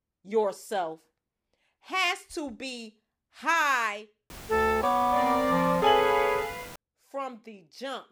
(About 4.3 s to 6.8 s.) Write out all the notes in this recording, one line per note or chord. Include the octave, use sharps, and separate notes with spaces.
D2 A4
B3 C#5 D6
C4 A#4 D5
F3
G#4 A4 B4 C#5 F5 G#5 F#7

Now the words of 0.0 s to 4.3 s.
yourself has to be high